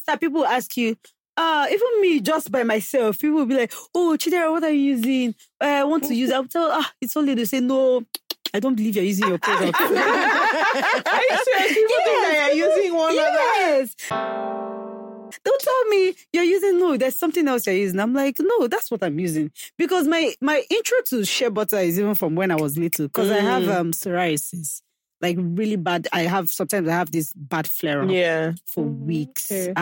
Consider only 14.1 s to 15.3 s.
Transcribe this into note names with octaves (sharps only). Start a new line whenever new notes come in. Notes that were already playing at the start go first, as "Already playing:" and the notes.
G3 A3 A#3 C4